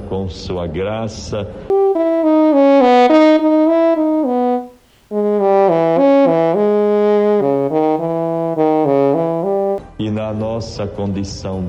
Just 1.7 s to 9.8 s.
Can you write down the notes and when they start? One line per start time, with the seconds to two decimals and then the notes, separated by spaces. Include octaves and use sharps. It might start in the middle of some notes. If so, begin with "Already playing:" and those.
Already playing: G4
1.95 E4
2.24 D#4
2.53 C#4
2.81 B3
3.10 D#4
3.40 D#4
3.67 E4
3.97 D#4
4.26 B3
5.12 G#3
5.41 G3
5.69 E3
5.98 C#4
6.27 E3
6.56 G#3
7.41 C#3
7.71 D#3
7.99 E3
8.57 D#3
8.86 C#3
9.14 E3
9.44 G3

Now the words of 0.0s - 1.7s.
com Sua graça